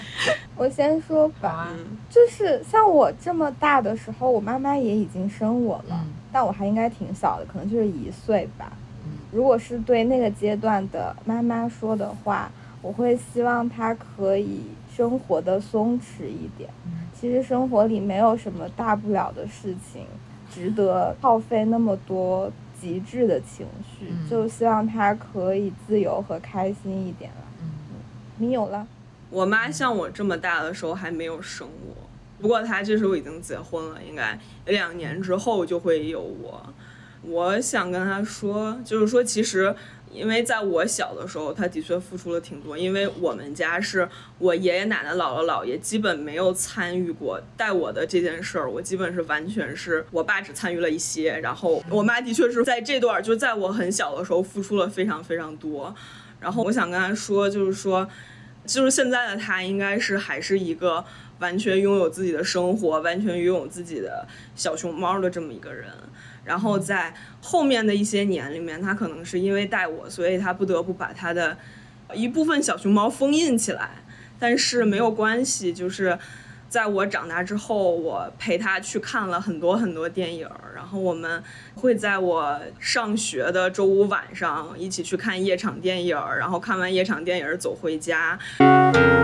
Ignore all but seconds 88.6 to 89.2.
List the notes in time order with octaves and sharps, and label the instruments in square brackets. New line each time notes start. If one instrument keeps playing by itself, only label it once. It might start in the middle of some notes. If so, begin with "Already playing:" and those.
Already playing: [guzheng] C#3 [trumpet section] F#4
[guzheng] F2 [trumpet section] A#4